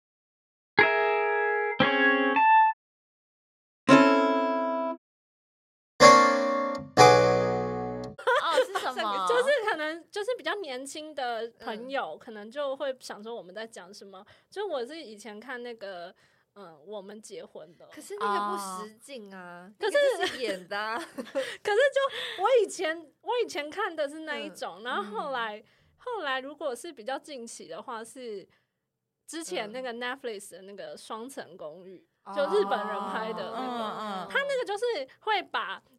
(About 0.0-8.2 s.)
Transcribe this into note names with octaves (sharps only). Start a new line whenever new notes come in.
G#4 A#4 E5
C4 C#4 G#4 C#5
A5
C4 C#4 E4 A4
A#3 C4 D4 C#5 D5 F5
B1 F#3 G#4 B4 D6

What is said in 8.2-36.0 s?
哦，是什么？就是可能就是比较年轻的朋友，嗯，可能就会想说我们在讲什么。就我是以前看那个。嗯，我们结婚的，可是那个不实境啊，可是，是演的，啊。可是就我以前我以前看的是那一种，嗯、然后后来、嗯、后来如果是比较近期的话，是 之前那个 Netflix 的那个双层公寓，嗯、就日本人拍的。那个，哦、他那个就是会把